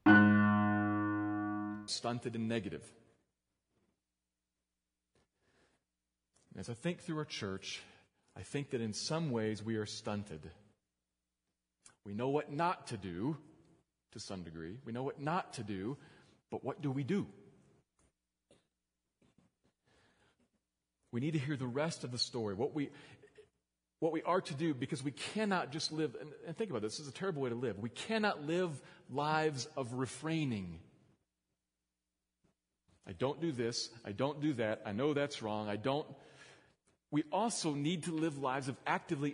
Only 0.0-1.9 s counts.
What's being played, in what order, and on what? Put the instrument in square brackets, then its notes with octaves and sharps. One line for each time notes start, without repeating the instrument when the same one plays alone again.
[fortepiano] G#2 F#6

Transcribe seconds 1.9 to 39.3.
stunted and negative. As I think through our church, I think that in some ways we are stunted. We know what not to do to some degree. We know what not to do, but what do we do? We need to hear the rest of the story. What we, what we are to do because we cannot just live, and, and think about this, this is a terrible way to live. We cannot live lives of refraining. I don't do this. I don't do that. I know that's wrong. I don't. We also need to live lives of actively